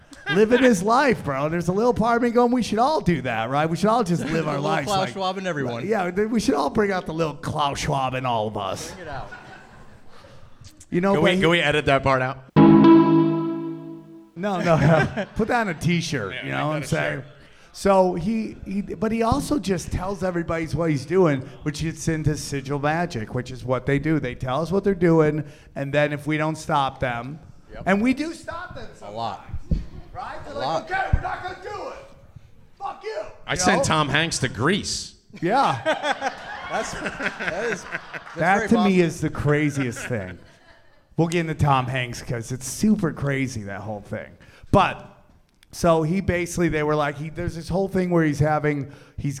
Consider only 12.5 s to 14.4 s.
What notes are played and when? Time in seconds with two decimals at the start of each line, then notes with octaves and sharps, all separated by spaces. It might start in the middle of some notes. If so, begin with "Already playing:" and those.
12.56 D#3 G#3 C#4 E4
12.84 E4